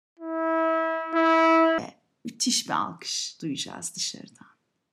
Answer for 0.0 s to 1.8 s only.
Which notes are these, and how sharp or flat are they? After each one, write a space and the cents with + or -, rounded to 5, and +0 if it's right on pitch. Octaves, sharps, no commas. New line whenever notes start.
E4 -25
E4 -20